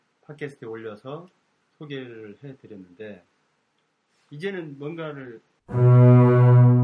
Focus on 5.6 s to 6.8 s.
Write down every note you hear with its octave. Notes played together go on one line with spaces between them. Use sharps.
B2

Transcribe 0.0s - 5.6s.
팟캐스트에 올려서 소개를 해드렸는데 이제는 뭔가를